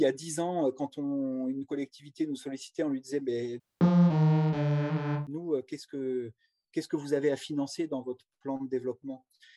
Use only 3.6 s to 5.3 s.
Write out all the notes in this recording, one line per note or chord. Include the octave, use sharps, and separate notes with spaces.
F3
D#3
D3
D#3
D3